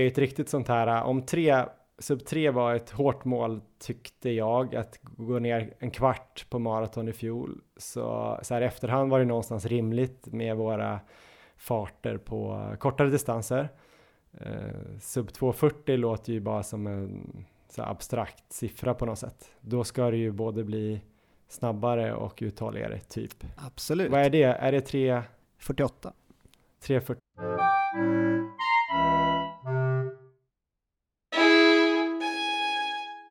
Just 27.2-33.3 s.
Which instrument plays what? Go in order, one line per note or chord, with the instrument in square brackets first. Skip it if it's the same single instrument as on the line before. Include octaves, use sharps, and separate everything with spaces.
[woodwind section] F2 G#2 B2 F3
G5 D6
A2 G3 C#4 E4
A#5 C6
C#2 E3 C#4 E5 B5
C3
[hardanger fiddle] E4 G#4
G#5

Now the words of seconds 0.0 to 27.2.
ju ett riktigt sånt här, om tre Sub 3 var ett hårt mål tyckte jag, att gå ner en kvart på maraton i fjol. Så, så här i efterhand var det någonstans rimligt med våra farter på kortare distanser. Eh, sub 240 låter ju bara som en så abstrakt siffra på något sätt. Då ska det ju både bli snabbare och uthålligare typ. Absolut. Vad är det? Är det 3.48? 3.40,